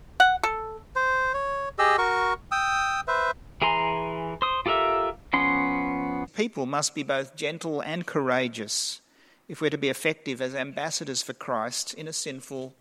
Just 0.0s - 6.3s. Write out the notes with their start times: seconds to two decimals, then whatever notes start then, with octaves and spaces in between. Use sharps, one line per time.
0.20 F#5
0.43 A4
0.96 C5
1.34 C#5
1.79 G4 G#4 D#5 E6
1.98 F#4 A#4 C#6
2.51 G5 D#6 E6
3.08 B4 C5 E5
3.62 E3 G#4 G#5 A#5 C6
4.42 C5 D#6
4.66 F4 G4 A4 A#4 E5
5.33 F3 B3 C#4 C6